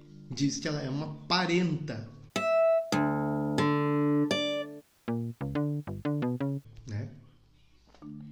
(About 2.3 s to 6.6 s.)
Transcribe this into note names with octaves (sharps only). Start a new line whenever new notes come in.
E5
D2
D3
D5
A#2
C#2
D3
G1
D3
B2
C#3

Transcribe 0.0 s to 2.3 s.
diz que ela é uma parenta,